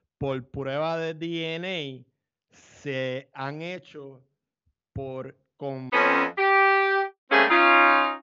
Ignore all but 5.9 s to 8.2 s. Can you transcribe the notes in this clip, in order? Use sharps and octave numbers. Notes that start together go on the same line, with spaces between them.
F2 B3 C#4
G4
G3 A3 A#3 C4 C#4 G#4
C#4 D#4 F4